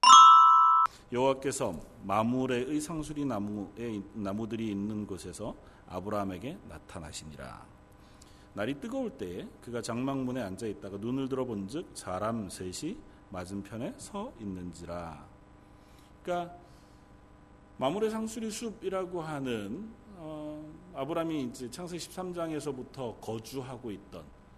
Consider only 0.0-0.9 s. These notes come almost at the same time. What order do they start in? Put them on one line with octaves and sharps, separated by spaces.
B5 C6 E6 D6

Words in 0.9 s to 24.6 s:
여호와께서 마물의 상수리 나무의 나무들이 있는 곳에서 아브라함에게 나타나시니라. 날이 뜨거울 때에 그가 장막문에 앉아 있다가 눈을 들어본즉 사람 셋이 맞은편에 서 있는지라. 그러니까 마물의 상수리 숲이라고 하는 어, 아브라함이 이제 창세기 13장에서부터 거주하고 있던